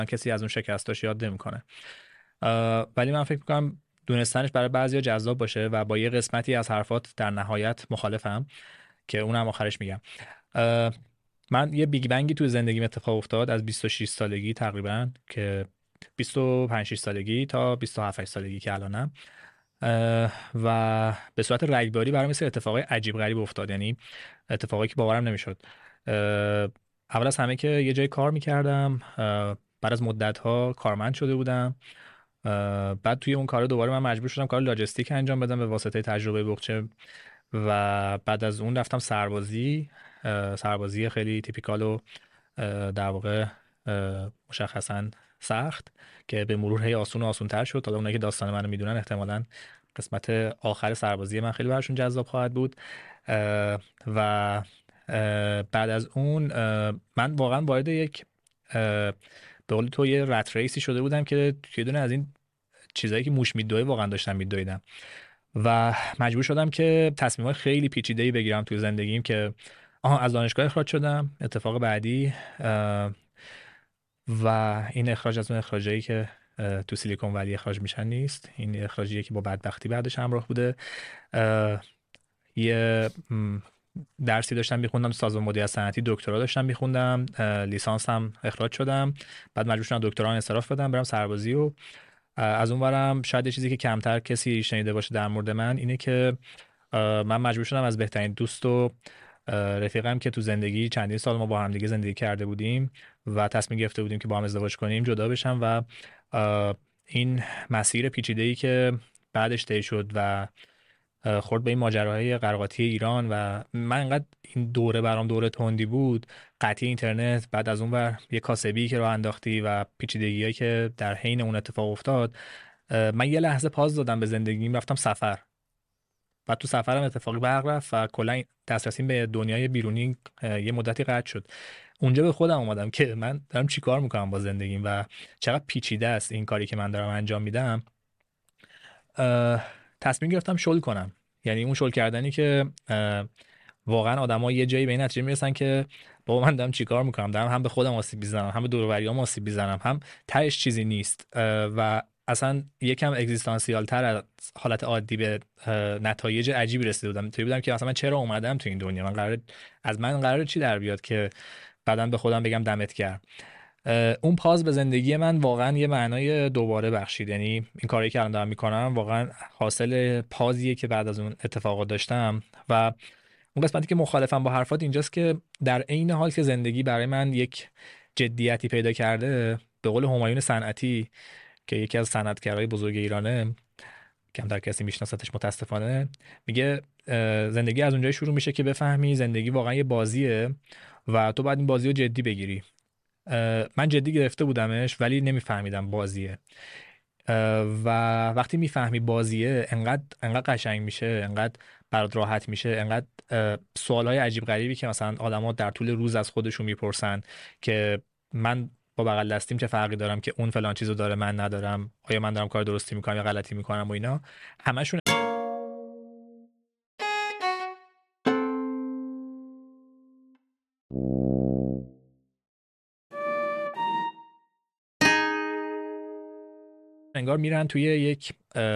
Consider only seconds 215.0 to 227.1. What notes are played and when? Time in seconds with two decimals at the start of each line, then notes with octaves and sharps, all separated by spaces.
215.06 A#3 C#5 F5
217.00 G#4
217.41 F#4
218.26 C4 A4 F#5
220.91 C2
223.15 D5
223.77 A#5
225.01 D#4 G#4